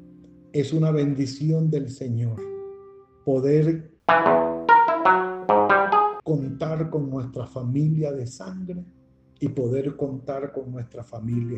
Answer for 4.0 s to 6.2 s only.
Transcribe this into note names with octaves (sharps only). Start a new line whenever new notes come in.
E3
E2
A#4
E4
F#3
G#2
G3
G#4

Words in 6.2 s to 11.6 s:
contar con nuestra familia de sangre y poder contar con nuestra familia